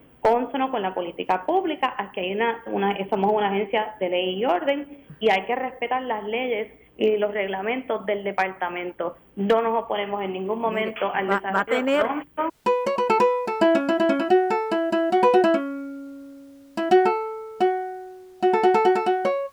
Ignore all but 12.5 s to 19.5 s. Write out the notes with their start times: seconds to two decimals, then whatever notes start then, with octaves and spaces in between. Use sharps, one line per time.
12.66 B4
12.86 C#5
12.98 B4
13.10 A4
13.20 B4
13.47 A4
13.61 E4
13.75 C#4
13.89 E4
14.00 E4
14.09 C#4
14.19 E4
14.30 F#4
14.50 A4
14.71 E4
14.92 E4
15.12 F#4
15.23 B4
15.34 F#4
15.44 E4
15.54 C#4
16.77 E4
16.91 F#4
17.05 A4
17.60 F#4
18.42 F#4
18.53 A4
18.63 F#4
18.74 A4
18.85 F#4
18.95 A4
19.06 F#4
19.25 C#5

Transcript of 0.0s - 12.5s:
consono con la política pública. Aquí hay una, una, somos una agencia de ley y orden y hay que respetar las leyes y los reglamentos del departamento. No nos oponemos en ningún momento al desarrollo va a tener,